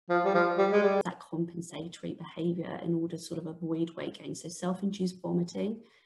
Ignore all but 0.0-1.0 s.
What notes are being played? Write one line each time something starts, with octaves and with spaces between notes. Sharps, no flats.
F3
G3
F3
G3
G#3
G3